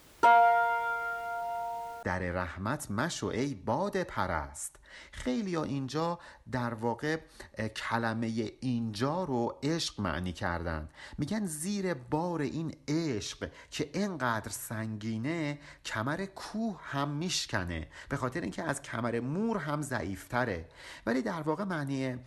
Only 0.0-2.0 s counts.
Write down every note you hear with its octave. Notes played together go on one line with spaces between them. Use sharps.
A#4 F5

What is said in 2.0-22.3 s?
در رحمت مشو ای باد پرست. خیلی ها اینجا در واقع کلمه اینجا رو عشق معنی کردن میگن زیر بار این عشق که اینقدر سنگینه کمر کوه هم میشکنه. به خاطر اینکه از کمر مور هم ضعیفتره. ولی در واقع معنی